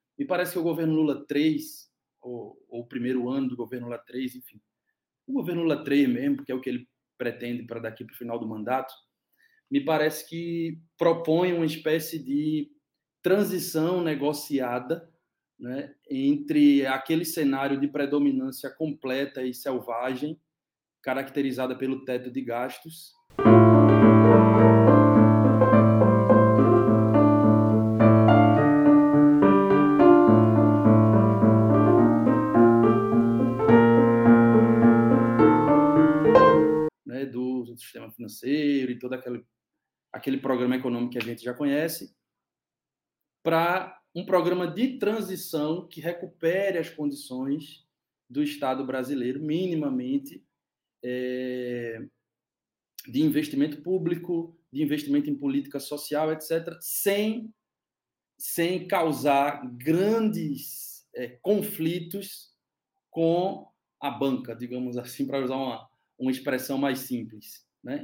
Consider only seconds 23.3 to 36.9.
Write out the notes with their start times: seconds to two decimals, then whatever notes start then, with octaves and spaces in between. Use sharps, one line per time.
23.39 G4
23.45 A2 F4
23.73 D4
23.89 G4
24.02 A2
24.24 A#4
24.30 G3 A4
24.54 A4
24.58 A2 A#4
24.87 D4 C5
25.16 A2
25.44 C4
25.61 C5
25.72 A2 D5
26.01 G3 C5
26.30 A2 C5
26.58 C4 G4
26.65 F4
26.72 G4
26.87 A2
27.14 D4
27.43 A2
27.71 A3
28.00 A2 D5
28.28 D4 F5
28.56 D3 D#5
28.86 D4
29.13 D3
29.42 G3 G4
29.70 D3 G4
29.99 D4 F4
30.27 A2
30.56 D4
30.85 A2
31.13 G3
31.42 A2
31.70 D4 G4
31.86 F4
31.97 A#2 D#4
32.26 C4 D#4
32.54 A#2 F4
32.83 A3 G4
33.12 A#2
33.39 C4
33.59 A4
33.68 A#2 A#4
33.97 C4
34.26 A#2
34.53 A3
34.82 A#2
35.11 C4
35.39 D#3 A4
35.68 D4
35.96 D#3
36.24 A3 A#4
36.35 C5
36.46 A#4
36.53 D#3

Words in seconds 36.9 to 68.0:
né, do, sistema financeiro e todo aquele, aquele programa econômico que a gente já conhece, para um programa de transição que recupere as condições do Estado brasileiro, minimamente, é, de investimento público, de investimento em política social, etc., sem sem causar grandes é, conflitos com a banca, digamos assim, para usar uma, uma expressão mais simples. Né?